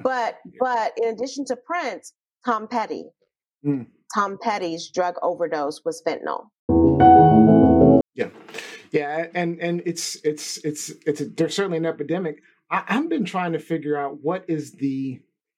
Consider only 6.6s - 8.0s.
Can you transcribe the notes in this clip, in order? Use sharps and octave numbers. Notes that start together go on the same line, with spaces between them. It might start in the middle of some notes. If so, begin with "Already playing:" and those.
E2
C#3 G#3
E2 F#5
D#3 G#3
A2
E3 A3 C4
E2
C3 E3 A3 C#4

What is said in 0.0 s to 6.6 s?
But but in addition to Prince, Tom Petty, Mm. Tom Petty's drug overdose was fentanyl.